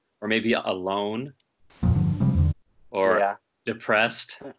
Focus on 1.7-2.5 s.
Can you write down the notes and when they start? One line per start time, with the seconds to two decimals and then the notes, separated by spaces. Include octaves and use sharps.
1.83 D1 F2 A#2
1.95 E1 G2 D3 F3
2.20 C3 F3 G3 G#3
2.34 E2 D3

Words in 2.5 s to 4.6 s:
or yeah. depressed.